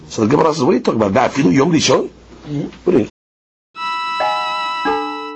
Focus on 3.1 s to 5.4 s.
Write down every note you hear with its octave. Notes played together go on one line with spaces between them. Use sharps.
B5 E6
D#5 F#5 G#5
D4 A4 A5